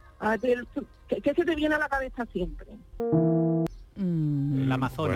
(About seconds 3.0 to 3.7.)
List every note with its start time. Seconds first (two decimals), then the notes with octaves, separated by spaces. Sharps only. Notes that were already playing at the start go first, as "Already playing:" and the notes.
Already playing: A#3
3.12 E3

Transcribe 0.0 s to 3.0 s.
a ti el- ¿qué, qué se te viene a la cabeza siempre?